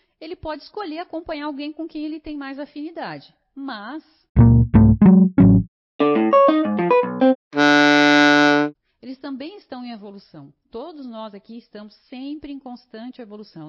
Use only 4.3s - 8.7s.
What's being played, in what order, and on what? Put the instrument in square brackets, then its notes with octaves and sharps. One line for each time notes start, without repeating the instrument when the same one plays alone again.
[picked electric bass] C#2 A#2 A#3
C2 G#2 A3
F#3 G#3
A1 F#3 C#4
[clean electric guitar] D3
A2
C#5
D#4
G#2
F3
B4
B1
C4
[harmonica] D3